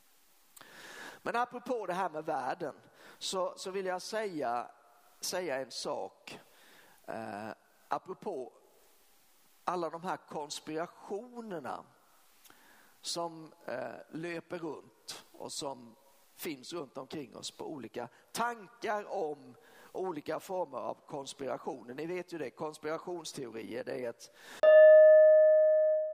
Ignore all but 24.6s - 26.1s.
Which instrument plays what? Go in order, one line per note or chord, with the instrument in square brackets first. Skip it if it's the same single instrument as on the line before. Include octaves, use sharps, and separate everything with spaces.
[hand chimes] D#5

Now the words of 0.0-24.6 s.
Men apropå det här med världen så, så vill jag säga, säga en sak. Eh, apropå alla de här konspirationerna som eh, löper runt och som finns runt omkring oss på olika tankar om olika former av konspirationer. Ni vet ju det, konspirationsteorier det är ett,